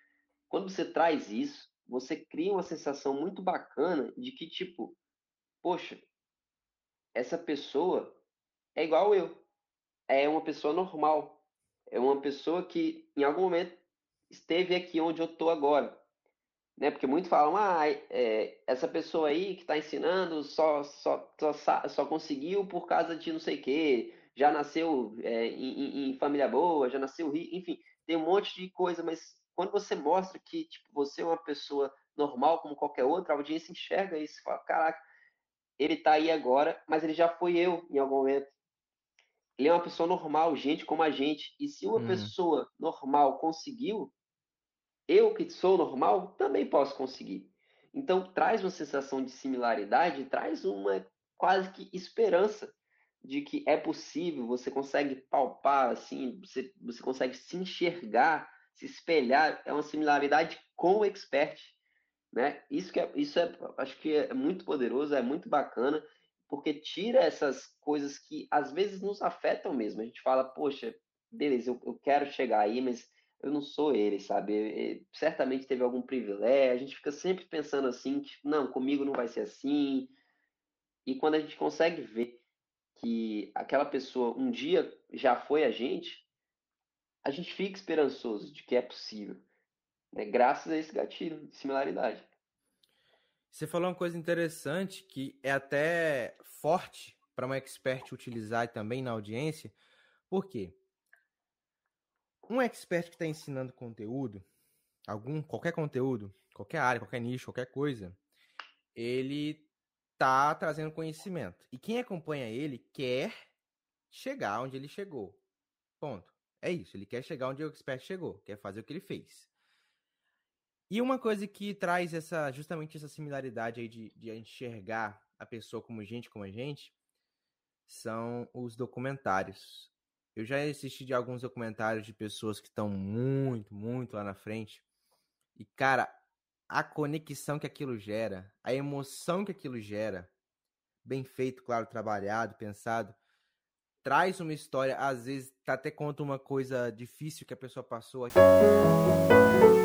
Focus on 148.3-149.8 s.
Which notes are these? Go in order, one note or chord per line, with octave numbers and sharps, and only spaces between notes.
F#2 C#5
G#3
E3
F#2
A1 B4
F#3
A4